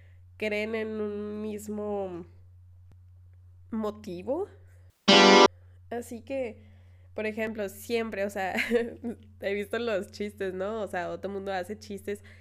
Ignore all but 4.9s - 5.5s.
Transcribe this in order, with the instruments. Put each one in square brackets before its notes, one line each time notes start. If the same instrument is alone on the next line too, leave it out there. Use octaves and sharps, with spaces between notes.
[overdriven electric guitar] G3 [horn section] G#3 B3 D4 F4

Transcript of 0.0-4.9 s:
creen en un mismo motivo.